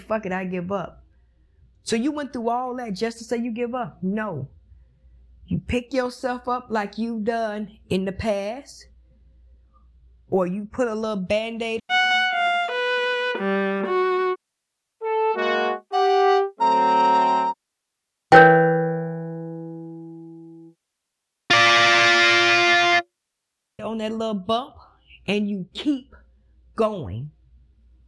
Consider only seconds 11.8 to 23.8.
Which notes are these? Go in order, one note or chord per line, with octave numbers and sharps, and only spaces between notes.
F#5
F5
B4
G3
F#4
A4
G#3 A#3 F#4
G4 F#5
F#3 A3 C4 A#5
E3 A#4 B4 C#5 G5 G6
F4 D5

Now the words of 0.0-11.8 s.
fuck it, I give up. So you went through all that just to say you give up? No. You pick yourself up like you've done in the past, or you put a little band-aid